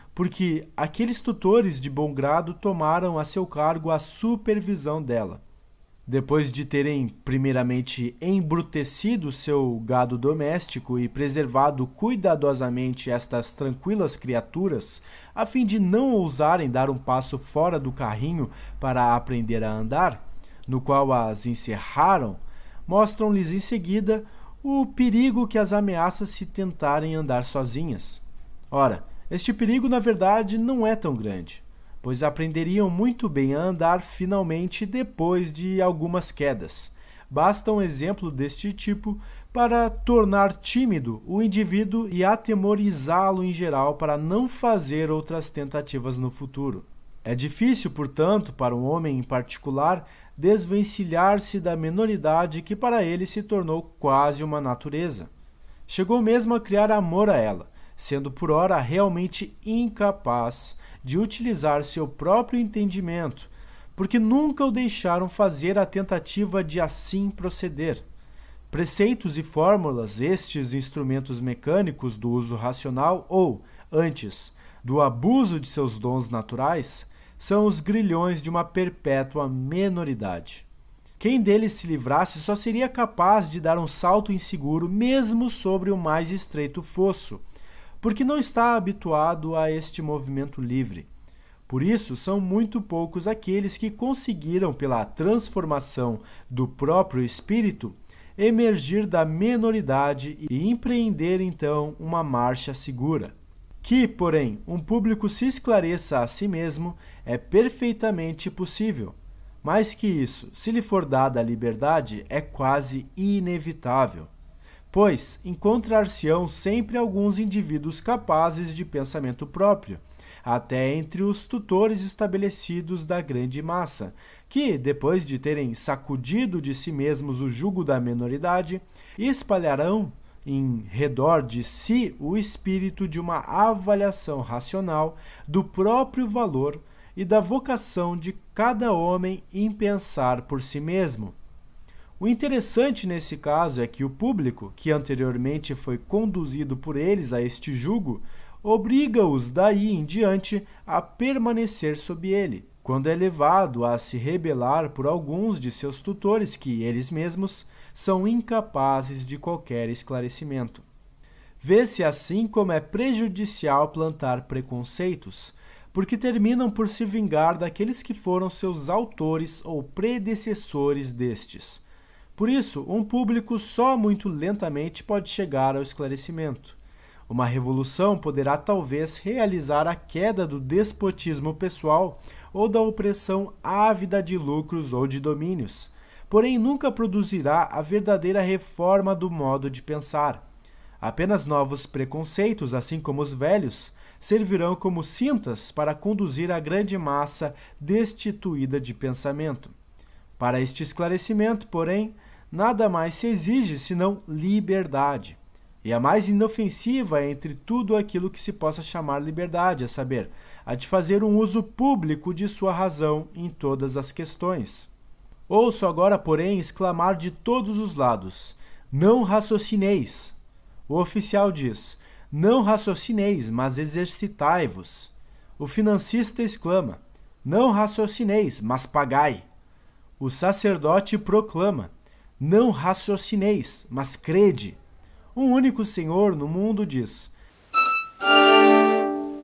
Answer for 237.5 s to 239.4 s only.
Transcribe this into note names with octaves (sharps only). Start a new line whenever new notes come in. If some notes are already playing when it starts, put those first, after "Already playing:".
E6
A3 D4 G4 F6